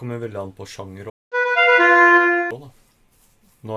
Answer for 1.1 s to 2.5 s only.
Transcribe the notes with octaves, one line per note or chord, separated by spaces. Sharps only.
B4
B4
F5
B4
F4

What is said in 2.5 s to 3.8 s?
òg, da. Nå